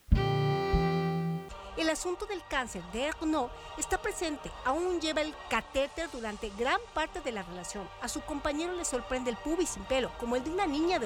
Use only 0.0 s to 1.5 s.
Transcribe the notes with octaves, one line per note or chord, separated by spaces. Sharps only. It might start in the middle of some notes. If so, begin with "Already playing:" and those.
F2 A#2 D3 G4
E3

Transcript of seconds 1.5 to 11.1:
El asunto del cáncer de Ernaud está presente, aún lleva el catéter durante gran parte de la relación. A su compañero le sorprende el pubis sin pelo, como el de una niña de